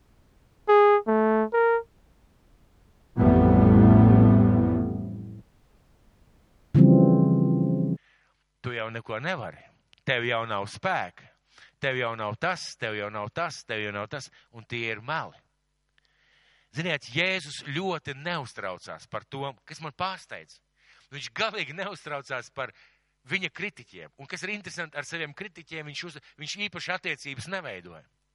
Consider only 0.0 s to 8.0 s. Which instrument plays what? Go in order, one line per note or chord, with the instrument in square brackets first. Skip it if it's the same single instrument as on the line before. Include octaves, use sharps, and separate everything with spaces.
[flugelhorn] G#4
A3
A#4
[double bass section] A1 F2 A2 G3 B3
[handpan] C#3 E3 F3 G3 C4